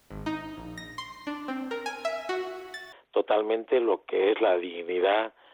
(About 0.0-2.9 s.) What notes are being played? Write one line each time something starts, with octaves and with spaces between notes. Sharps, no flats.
G#1
D#4
A#1
A#6
C6
D4
C4
A#4
G#5
E5
F#4
A6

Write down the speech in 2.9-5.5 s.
totalmente lo que es la dignidad